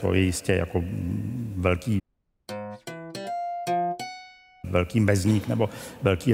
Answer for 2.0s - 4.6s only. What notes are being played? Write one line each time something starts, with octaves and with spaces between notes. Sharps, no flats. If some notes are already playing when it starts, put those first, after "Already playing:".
G#2
E3
G3
F5
F3
F#5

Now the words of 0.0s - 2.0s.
to je jistě jako velký,